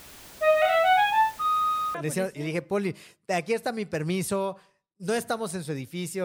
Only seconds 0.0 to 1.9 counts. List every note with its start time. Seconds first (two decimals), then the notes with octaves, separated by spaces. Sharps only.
0.41 D#5
0.54 D#5
0.62 F#5
0.69 E5
0.83 F#5
0.96 G#5
1.11 A5
1.39 D#6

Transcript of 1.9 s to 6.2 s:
le decía- y policía. dije, Poli, aquí está mi permiso, no estamos en su edificio.